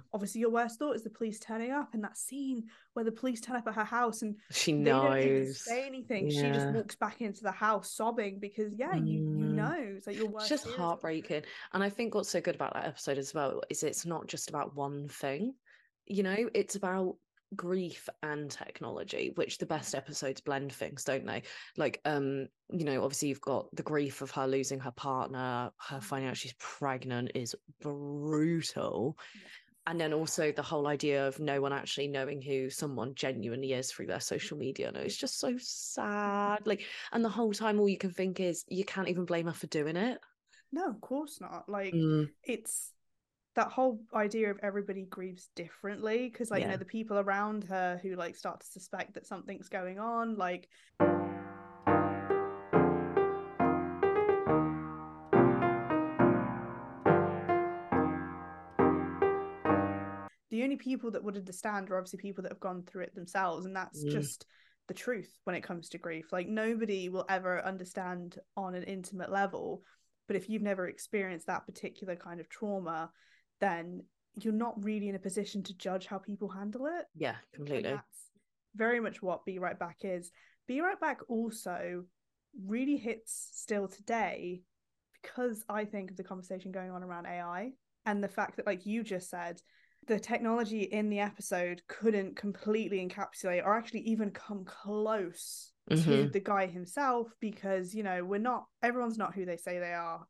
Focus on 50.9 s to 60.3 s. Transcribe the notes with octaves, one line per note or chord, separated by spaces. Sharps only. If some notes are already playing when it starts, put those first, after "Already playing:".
G2 F3 D4
G2 D#3 F4
G4
F2 D3 F3 G#4
G4
F2 D#3 F4
G4
G#4
G4
D#2 D#3
C2 A#2 F3 G4
F4
D#4
C2 A#2 F3 D#4
G2 D3 F3 G4
F4
F2 D#3
F2 D#3 G4
G4
G2 D#3 D#4